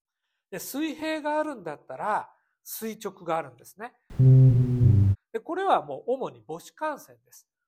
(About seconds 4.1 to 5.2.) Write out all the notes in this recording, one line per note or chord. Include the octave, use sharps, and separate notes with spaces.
C3
B2
G2